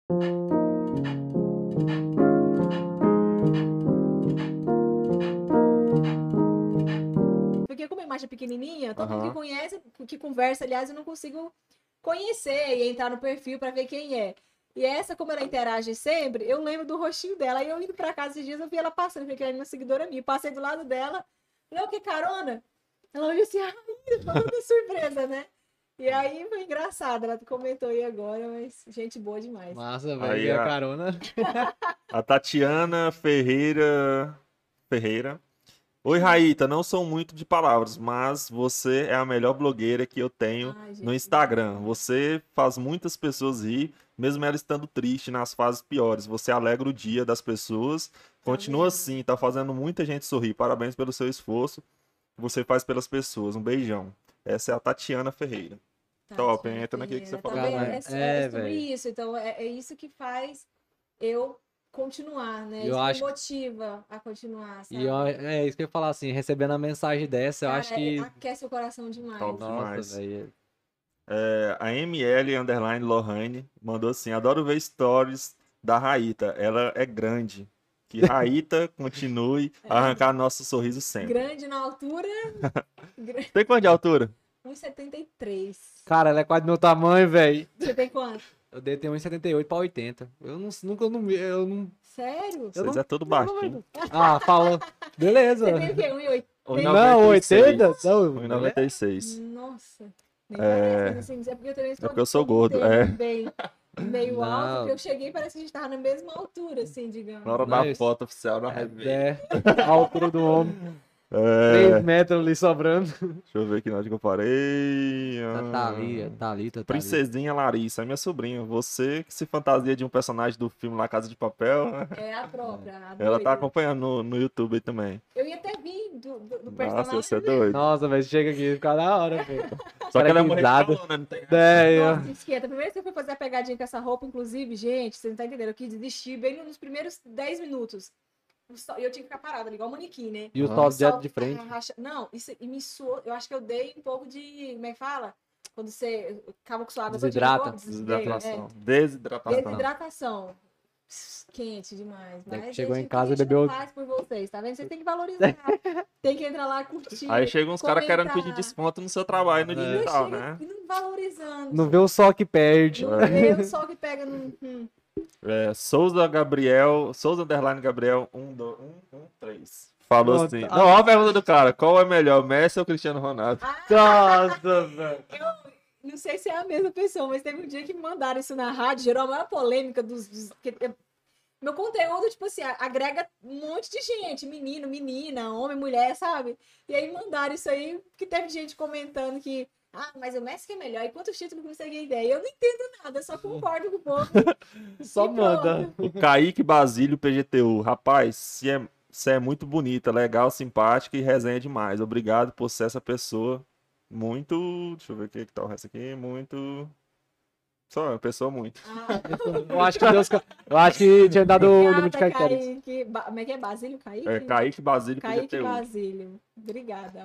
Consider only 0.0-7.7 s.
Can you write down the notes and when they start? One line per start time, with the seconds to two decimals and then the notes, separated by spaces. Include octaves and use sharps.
0.10 F3
0.51 A#3 D#4
0.93 C#3
1.34 F3 G#3
1.76 D#3
2.17 G#3 C#4 F4
2.59 F3
3.01 G#3 D#4
3.42 D#3
3.84 G3 C4 F4
4.25 D#3
4.67 A#3 F4
5.09 F3
5.50 A#3 D#4
5.92 D#3
6.33 G#3 D#4
6.75 D#3
7.16 G3 A#3 C#4 F4